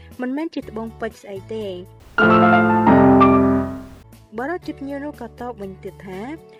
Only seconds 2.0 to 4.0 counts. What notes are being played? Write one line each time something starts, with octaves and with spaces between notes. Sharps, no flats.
A2 F3 A3 F6
E6
F5
F5
A5
F2 C3 G3 A#5
D6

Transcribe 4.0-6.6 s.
បរិជិតញៀននោះក៏តបវិញទៀតថា